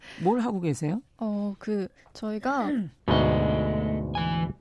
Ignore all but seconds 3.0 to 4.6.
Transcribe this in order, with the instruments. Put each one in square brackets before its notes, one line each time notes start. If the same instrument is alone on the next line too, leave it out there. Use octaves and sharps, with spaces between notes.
[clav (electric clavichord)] D2 G#2 B2 [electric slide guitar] A3 D#5
[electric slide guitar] E3 G#5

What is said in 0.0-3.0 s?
뭘 하고 계세요? 어, 그 저희가